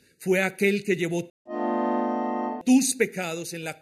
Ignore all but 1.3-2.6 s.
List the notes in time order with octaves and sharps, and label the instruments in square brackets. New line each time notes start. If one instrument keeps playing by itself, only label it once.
[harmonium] A3 B3 D4 F4 D#5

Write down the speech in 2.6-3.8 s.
tus pecados en la